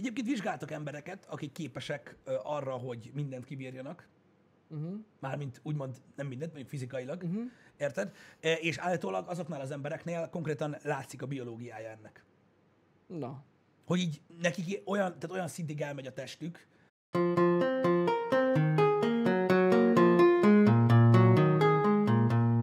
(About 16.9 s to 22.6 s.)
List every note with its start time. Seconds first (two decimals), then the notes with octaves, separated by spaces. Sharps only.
17.15 F3
17.37 F3
17.61 C4
17.84 F3
18.08 A#4
18.32 C4
18.55 D#3
18.78 G#4
19.03 A#3
19.26 F#3
19.50 F#3
19.72 A#3
19.97 F3
20.19 F4
20.43 G#3
20.67 A#2
20.90 A#2
21.14 F#3
21.37 D#3
21.61 G#4
21.84 G#3
22.07 A#2
22.30 A#2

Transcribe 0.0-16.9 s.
Egyébként vizsgáltak embereket, akik képesek arra, hogy mindent kibírjanak. Uh-huh. Mármint úgymond nem mindent, mondjuk fizikailag. Uh-huh. Érted? E, És állítólag azoknál az embereknél konkrétan látszik a biológiája ennek. Na. Hogy így nekik olyan, tehát olyan szintig elmegy a testük,